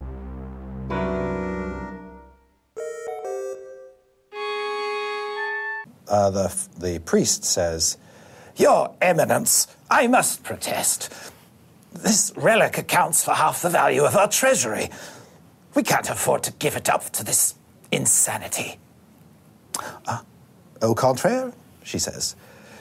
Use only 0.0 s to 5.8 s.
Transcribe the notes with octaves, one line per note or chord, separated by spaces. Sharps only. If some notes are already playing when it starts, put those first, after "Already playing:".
C2
F#2 F#3 D4 E4 A#4 B4
A4 A#4 D#5
F#5
G4 C5
G#4 C#6
A5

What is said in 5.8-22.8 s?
uh, the, the priest says, Your Eminence, I must protest. This relic accounts for half the value of our treasury. We can't afford to give it up to this insanity. Ah, au contraire, she says,